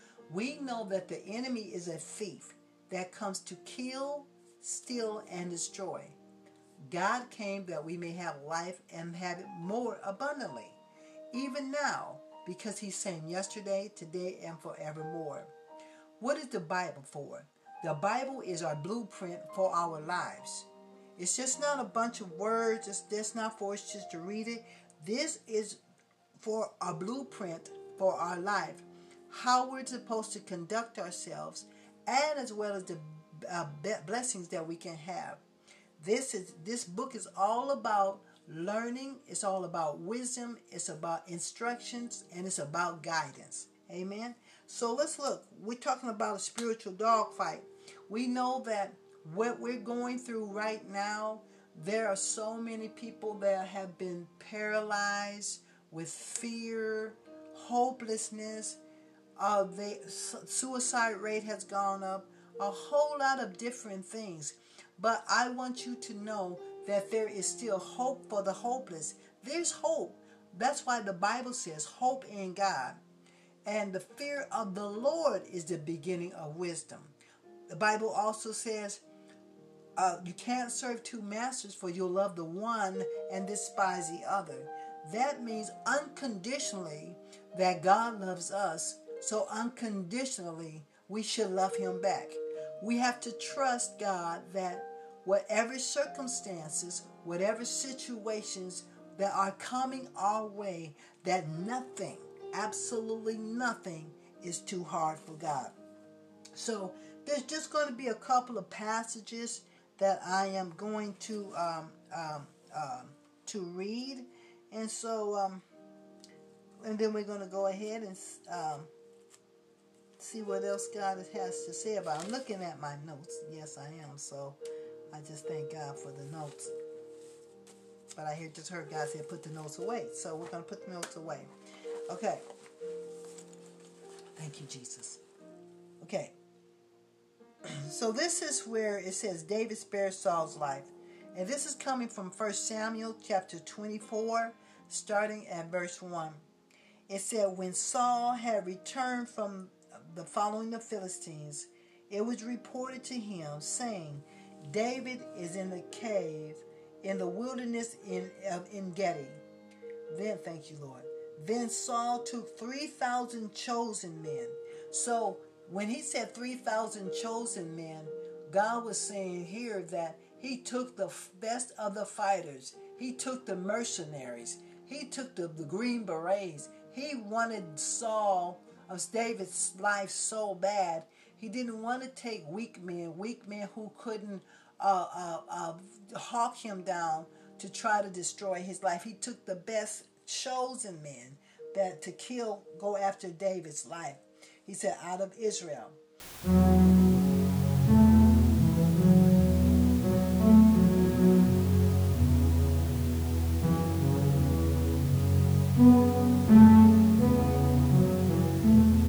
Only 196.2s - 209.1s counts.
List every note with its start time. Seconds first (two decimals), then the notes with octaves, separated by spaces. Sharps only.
196.44 E2 B2 F#3
197.15 F#2 C#3
197.87 E2 B2 A3
198.59 F#2 C#3 E3
198.95 F#3
199.31 E2 B2
200.03 E2 B2 F#3
200.39 A3
200.74 E2 B2 F#3
201.47 F#2 C#3
202.18 E2 C#3
202.90 E2 B2
203.61 F#2 C#3 E3
203.97 C#3
204.33 E2 C#3 E3
205.05 F#2 C#3
205.77 F#2 C#3 B3
206.48 F#2 C#3 A3
207.19 E2 C#3 B3
207.92 F#2 C#3 F#3
208.28 E3
208.64 E2 B2 A3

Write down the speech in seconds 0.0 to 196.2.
We know that the enemy is a thief that comes to kill, steal, and destroy. God came that we may have life and have it more abundantly. Even now, because he's saying yesterday, today, and forevermore. What is the Bible for? The Bible is our blueprint for our lives. It's just not a bunch of words. It's just not for us just to read it. This is for a blueprint for our life, how we're supposed to conduct ourselves, and as well as the uh, blessings that we can have. This is this book is all about learning. It's all about wisdom. It's about instructions, and it's about guidance. Amen. So let's look. We're talking about a spiritual dogfight. We know that what we're going through right now there are so many people that have been paralyzed with fear, hopelessness. Uh, they, suicide rate has gone up. A whole lot of different things. But I want you to know that there is still hope for the hopeless. There's hope. That's why the Bible says hope in God. And the fear of the Lord is the beginning of wisdom. The Bible also says uh, you can't serve two masters for you'll love the one and despise the other. That means unconditionally that God loves us, so unconditionally we should love Him back. We have to trust God that whatever circumstances, whatever situations that are coming our way, that nothing, absolutely nothing, is too hard for God. So there's just going to be a couple of passages that I am going to um, um, um, to read, and so um, and then we're going to go ahead and um, see what else God has to say about. I'm looking at my notes. Yes, I am. So I just thank God for the notes. But I just heard God say put the notes away. So we're gonna put the notes away. Okay. Thank you, Jesus. Okay. So this is where it says David spares Saul's life. And this is coming from 1 Samuel chapter 24, starting at verse 1. It said, When Saul had returned from the following the Philistines, it was reported to him, saying, David is in the cave in the wilderness in, of En Gedi. Then, thank you, Lord. Then Saul took 3,000 chosen men. So, when he said 3,000 chosen men, God was saying here that he took the best of the fighters. He took the mercenaries. He took the, the green berets. He wanted Saul of David's life so bad. He didn't want to take weak men, weak men who couldn't uh, uh, uh, hawk him down to try to destroy his life. He took the best chosen men that to kill, go after David's life. He said, out of Israel,